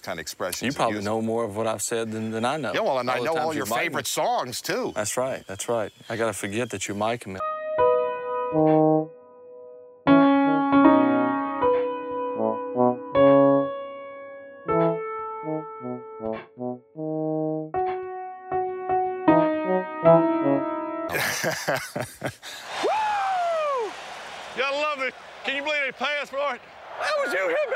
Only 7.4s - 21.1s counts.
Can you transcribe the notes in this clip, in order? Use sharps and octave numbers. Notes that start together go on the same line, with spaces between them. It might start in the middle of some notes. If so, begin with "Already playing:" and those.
Already playing: D#5
B4
D#3
E3 C#4
D#3
C#4
B2 D#4
B4
A2
B2
C#3 C#5
E3 A4
D#3
B2
A2
B2
D#3
F#4
F#4
F#4
E3 D#4
F#3
E3 E4
C#3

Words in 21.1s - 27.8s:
all the Woo! Gotta love it. Can you believe they passed for it? That was you hit me.